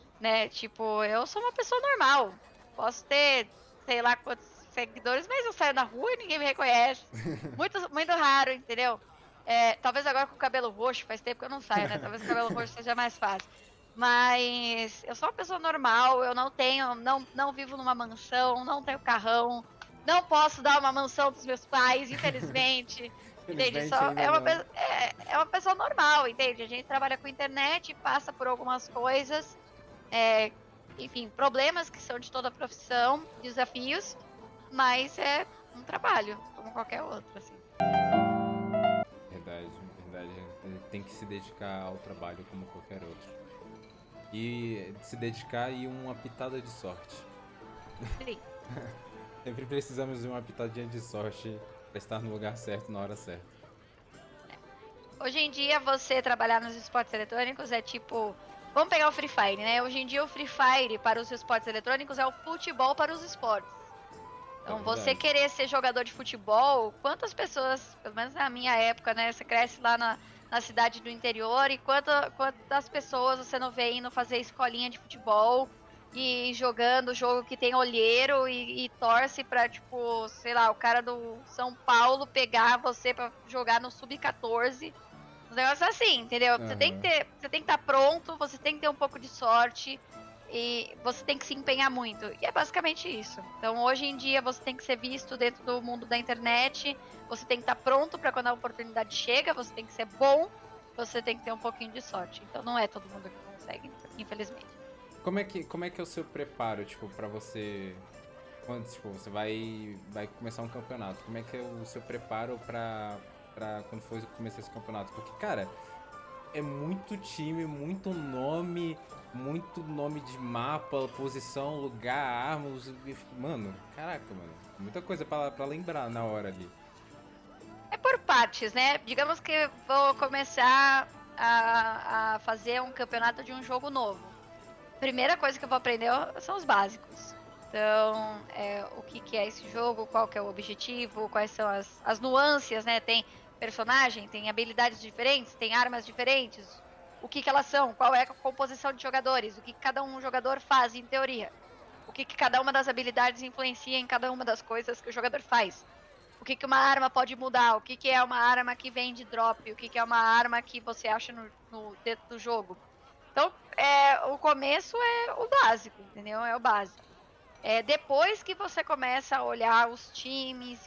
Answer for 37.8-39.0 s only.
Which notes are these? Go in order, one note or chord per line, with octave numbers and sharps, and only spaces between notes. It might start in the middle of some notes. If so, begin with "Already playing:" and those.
Already playing: F2 C#3 G3 E5 F5 G5
G5
A2 G3 F5
E5
F5